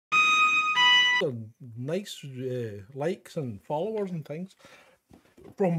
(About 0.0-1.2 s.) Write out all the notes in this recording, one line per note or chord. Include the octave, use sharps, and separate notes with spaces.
D#6
B5